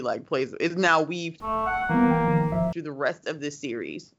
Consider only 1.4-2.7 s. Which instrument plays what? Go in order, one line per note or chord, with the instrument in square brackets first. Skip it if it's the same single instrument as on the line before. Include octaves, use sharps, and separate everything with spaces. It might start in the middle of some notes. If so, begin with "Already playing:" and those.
[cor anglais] A3
F#5
[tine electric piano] E3 G3 B3 [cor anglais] A#3
[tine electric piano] G5
D#3 F3
G#1 F3 E5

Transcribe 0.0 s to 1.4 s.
like plays is now weaved